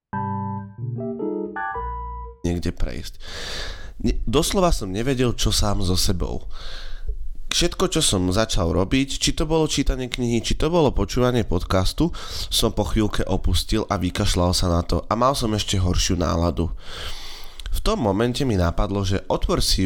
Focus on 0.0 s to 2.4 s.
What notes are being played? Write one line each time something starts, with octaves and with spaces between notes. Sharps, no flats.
G#2 C3 G3 A5 B5 G6
A#2 C#3
A#3 G4 E5
G3 D#4 F4 G#4 A4
G5 A5 D6 F#6 G#6 A6
A#1 A#4 B5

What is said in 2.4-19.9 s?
niekde prejsť. Ne, doslova som nevedel, čo sám so sebou. Všetko, čo som začal robiť, či to bolo čítanie knihy, či to bolo počúvanie podcastu, som po chvíľke opustil a vykašľal sa na to a mal som ešte horšiu náladu. V tom momente mi napadlo, že otvor si